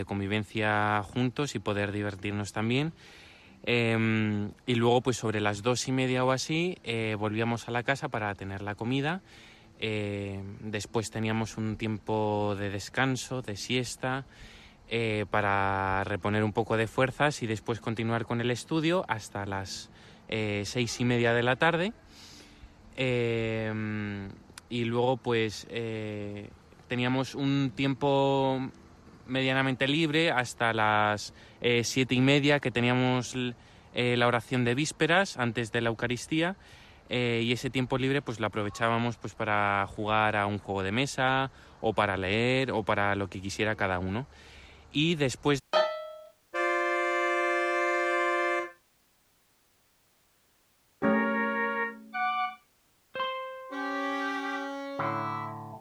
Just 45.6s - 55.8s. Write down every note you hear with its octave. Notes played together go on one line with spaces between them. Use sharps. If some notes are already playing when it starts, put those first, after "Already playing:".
D#5 E5 F#5 A5
F4 C5 D5
A3 C#4 G4 A#4 C#5
F#5 D6 F#6
C5 C6
C#4 G4
A2 D3 E4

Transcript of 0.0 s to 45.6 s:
de convivencia juntos y poder divertirnos también. Eh, y luego, pues sobre las dos y media o así, eh, volvíamos a la casa para tener la comida. Eh, después teníamos un tiempo de descanso, de siesta, eh, para reponer un poco de fuerzas y después continuar con el estudio hasta las eh, seis y media de la tarde. Eh, y luego, pues teníamos un tiempo medianamente libre hasta las eh, siete y media que teníamos eh, la oración de vísperas antes de la Eucaristía eh, y ese tiempo libre pues lo aprovechábamos pues para jugar a un juego de mesa o para leer o para lo que quisiera cada uno. Y después